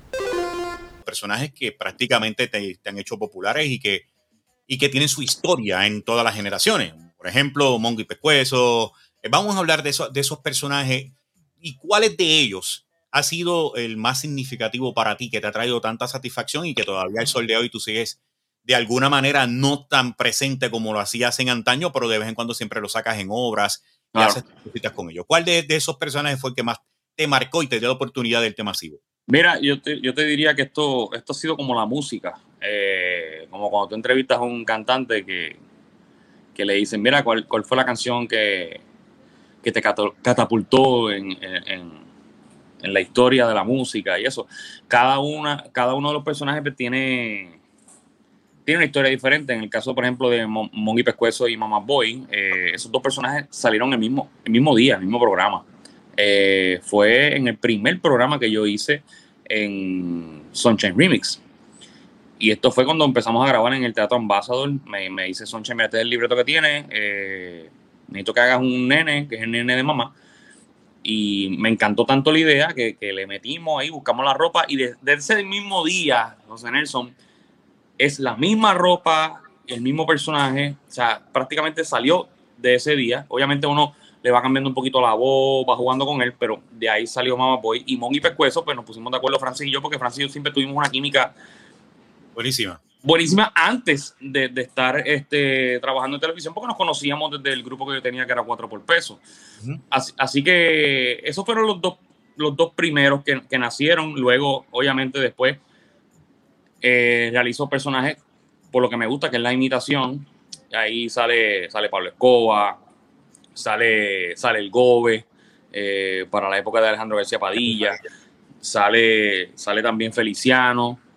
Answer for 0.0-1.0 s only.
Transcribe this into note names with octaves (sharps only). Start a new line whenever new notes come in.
C5
G4
B4
F4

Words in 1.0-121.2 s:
personajes que prácticamente te, te han hecho populares y que, y que tienen su historia en todas las generaciones. Por ejemplo, Mongo y Pescuezo. Eh, vamos a hablar de, de esos personajes y cuáles de ellos ha sido el más significativo para ti, que te ha traído tanta satisfacción y que todavía el sol de hoy tú sigues de alguna manera no tan presente como lo hacías en antaño, pero de vez en cuando siempre lo sacas en obras y haces cositas con ellos. ¿Cuál de, esos personajes fue el que más te marcó y te dio la oportunidad del tema masivo? Mira, yo te, yo te diría que esto, esto ha sido como la música, eh, como cuando tú entrevistas a un cantante que, que le dicen, mira, ¿cuál, cuál fue la canción que, que te catapultó en, en, en, la historia de la música y eso? Cada, una, cada uno de los personajes tiene, tiene una historia diferente. En el caso, por ejemplo, de Mongi Pescuezo y Mama Boy, eh, esos dos personajes salieron el mismo, el mismo día, el mismo programa. Eh, fue en el primer programa que yo hice en Sunshine Remix. Y esto fue cuando empezamos a grabar en el Teatro Ambassador. Me, dice Sonche, mira, este es el libreto que tiene. Eh, necesito que hagas un nene, que es el nene de mamá. Y me encantó tanto la idea que, que le metimos ahí, buscamos la ropa. Y desde ese mismo día, José Nelson, es la misma ropa, el mismo personaje. O sea, prácticamente salió de ese día. Obviamente uno le va cambiando un poquito la voz, va jugando con él, pero de ahí salió Mama Boy. Y Mon y Pescuezo, pues nos pusimos de acuerdo Francis y yo, porque Francis y yo siempre tuvimos una química Buenísima. Buenísima antes de, estar este, trabajando en televisión, porque nos conocíamos desde el grupo que yo tenía, que era 4 por peso. así, que esos fueron los dos, los dos primeros que, nacieron. Luego, obviamente, después eh, realizo personajes por lo que me gusta, que es la imitación. Ahí sale, sale Pablo Escoba, sale, sale el Gobe, eh, para la época de Alejandro García Padilla, sale, sale también Feliciano.